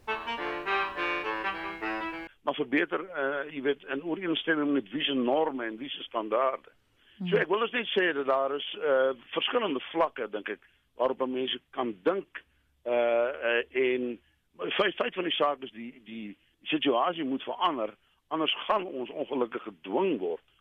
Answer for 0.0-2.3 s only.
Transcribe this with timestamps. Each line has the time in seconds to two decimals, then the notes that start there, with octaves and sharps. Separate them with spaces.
0.07 E2 A3
0.27 A#3
0.37 D3 F3
0.46 A3
0.65 E2 G3
0.95 D3 F3
1.24 A2 A3
1.43 G3
1.53 E3
1.63 G3
1.81 A2
2.01 E4
2.11 E3